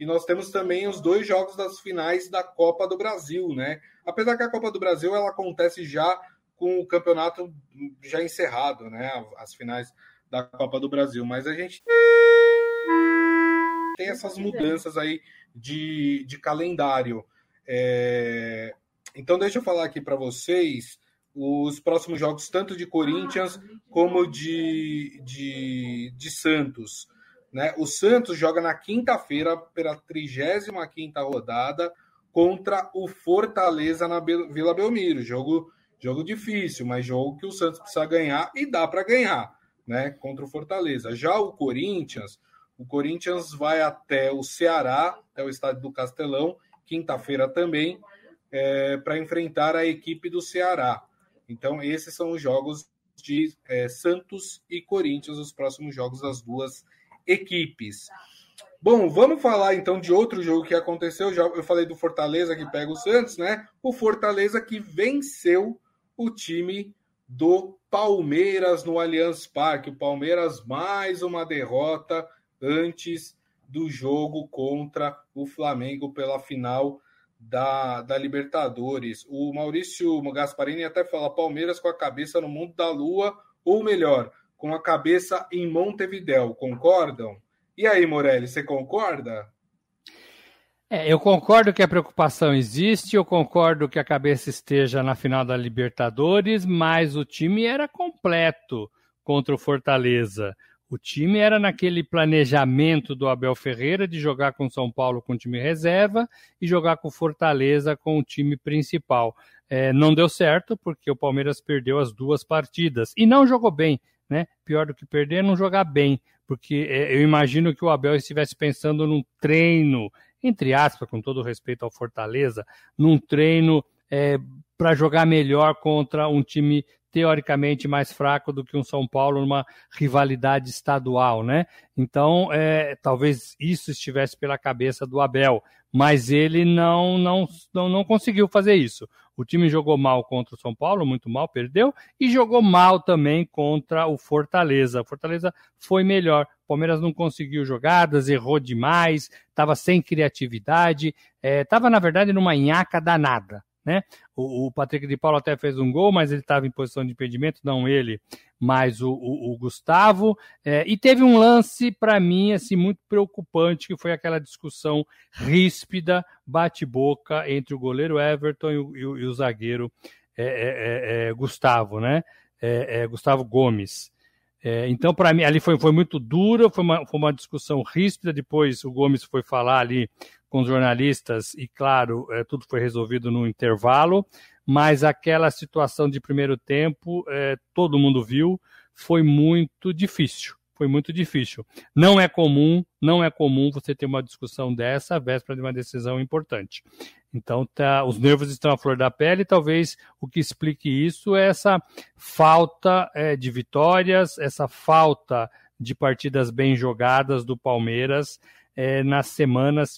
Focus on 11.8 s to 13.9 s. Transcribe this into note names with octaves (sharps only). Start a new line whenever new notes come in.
A#4
E4